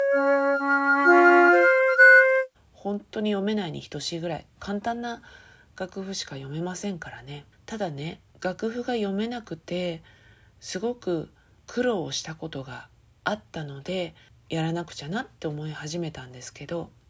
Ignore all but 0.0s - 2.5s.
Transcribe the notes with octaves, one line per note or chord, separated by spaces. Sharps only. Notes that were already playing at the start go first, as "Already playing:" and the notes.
Already playing: C#5
C#4 F6
C#4
F4
C5
F6
C5 F#6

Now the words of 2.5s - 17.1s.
本当に読めないに等しいぐらい簡単な楽譜しか読めませんからね。ただね楽譜が読めなくてすごく苦労をしたことがあったのでやらなくちゃなって思い始めたんですけど